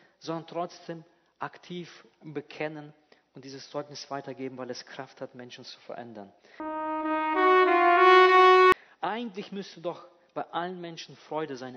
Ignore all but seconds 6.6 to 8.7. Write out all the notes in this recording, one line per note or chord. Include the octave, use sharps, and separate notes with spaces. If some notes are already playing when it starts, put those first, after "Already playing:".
Already playing: D#4
D#4
F#4
F4
F#4
F#4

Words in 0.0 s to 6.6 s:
sondern trotzdem aktiv bekennen und dieses Zeugnis weitergeben, weil es Kraft hat, Menschen zu verändern.